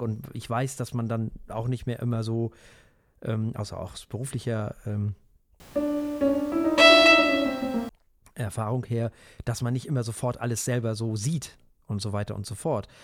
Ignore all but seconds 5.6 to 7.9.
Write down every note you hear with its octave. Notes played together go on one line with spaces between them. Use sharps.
D4
C#4
D4
E4
D#4
D4 E5
F4
E4
D#4
D4
C#4
C4
C4
A#3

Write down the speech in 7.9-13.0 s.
Erfahrung her, dass man nicht immer sofort alles selber so sieht und so weiter und so fort.